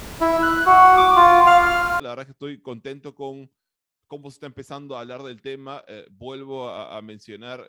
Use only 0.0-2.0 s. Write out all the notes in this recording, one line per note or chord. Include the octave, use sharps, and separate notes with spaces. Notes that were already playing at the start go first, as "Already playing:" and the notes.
E4
F#6
F#4
D6
F4
F5
F6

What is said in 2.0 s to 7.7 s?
La verdad es que estoy contento con cómo se está empezando a hablar del tema, eh, vuelvo a, mencionar